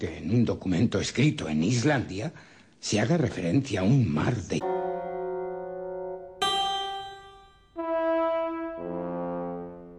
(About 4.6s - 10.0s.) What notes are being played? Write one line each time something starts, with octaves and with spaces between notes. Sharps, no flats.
F3 F#3 F#4
G4
E4
F2